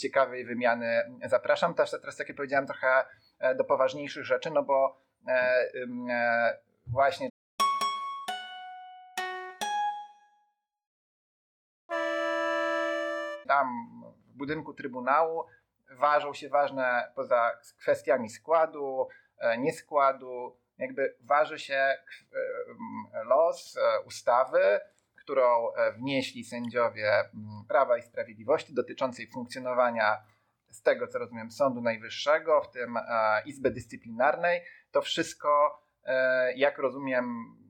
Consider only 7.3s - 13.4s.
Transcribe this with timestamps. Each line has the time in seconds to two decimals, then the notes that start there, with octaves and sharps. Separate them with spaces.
7.60 C#6
7.81 C#6
8.28 F#5
9.17 F#4
9.61 G#5
11.91 E4 D5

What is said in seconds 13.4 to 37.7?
tam w budynku Trybunału ważą się ważne poza kwestiami składu, e, nieskładu, jakby waży się e, los e, ustawy, którą wnieśli sędziowie Prawa i Sprawiedliwości dotyczącej funkcjonowania z tego, co rozumiem, Sądu Najwyższego, w tym Izby Dyscyplinarnej. To wszystko, jak rozumiem,